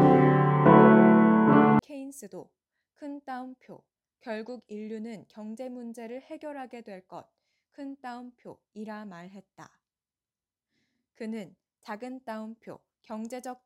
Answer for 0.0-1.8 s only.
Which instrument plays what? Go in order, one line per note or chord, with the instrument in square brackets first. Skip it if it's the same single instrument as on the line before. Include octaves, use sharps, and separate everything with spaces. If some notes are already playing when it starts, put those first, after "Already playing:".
Already playing: [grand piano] D3 F#3 C4 G4
F#3 A3 E4 B4
D3 A3 D4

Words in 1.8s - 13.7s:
케인스도 큰 따옴표, 결국 인류는 경제 문제를 해결하게 될 것, 큰 따옴표이라 말했다. 그는 작은 따옴표, 경제적